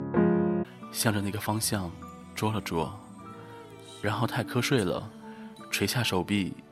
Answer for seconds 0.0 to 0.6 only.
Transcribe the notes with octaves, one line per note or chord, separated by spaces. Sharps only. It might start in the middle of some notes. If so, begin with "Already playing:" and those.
Already playing: C#3 F3 G#3
F3 G#3